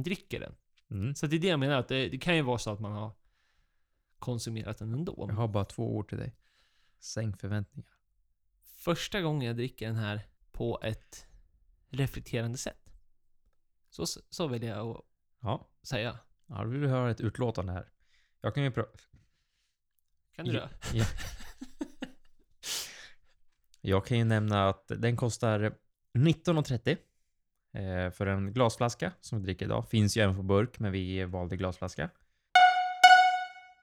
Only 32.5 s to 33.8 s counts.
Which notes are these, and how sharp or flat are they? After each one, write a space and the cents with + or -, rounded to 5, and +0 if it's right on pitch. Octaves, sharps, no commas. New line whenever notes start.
F#5 -20
F#5 -10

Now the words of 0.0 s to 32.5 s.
dricker den. Mm. Så det är det jag menar, att det, det kan ju vara så att man har konsumerat den ändå. Jag har bara två ord till dig. Sänk förväntningar. Första gången jag dricker den här på ett reflekterande sätt. Så, så vill jag att Ja. säga. Ja, då vill du höra ett utlåtande här. Jag kan ju pröva. Kan du Ja. det? Ja. Jag kan ju nämna att den kostar 19,30 eh, för en glasflaska som vi dricker idag. Finns ju även på burk, men vi valde glasflaska.